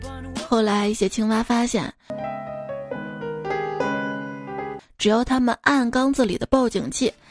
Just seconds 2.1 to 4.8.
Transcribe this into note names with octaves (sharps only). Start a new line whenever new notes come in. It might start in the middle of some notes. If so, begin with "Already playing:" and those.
Already playing: C#3 G#3 B3 D#5
G5
E5
D#5
C#5
D#3 G#3 B3 B4
A#4
G4
G#4
C#3 G#3 C#4 B4
G4
G#4